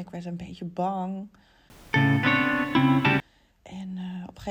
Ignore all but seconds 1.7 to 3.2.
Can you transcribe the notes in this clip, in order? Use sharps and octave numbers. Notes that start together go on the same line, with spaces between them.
A2 C#3 A4
B3 C4 D4 C#5
C#3 C4 E4
D2 C#3 G3 F#4 G4 A5